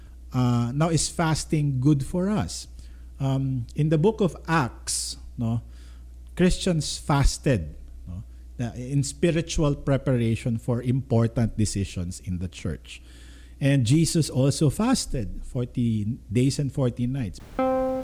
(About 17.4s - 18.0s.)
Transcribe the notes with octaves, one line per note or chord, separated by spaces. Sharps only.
C4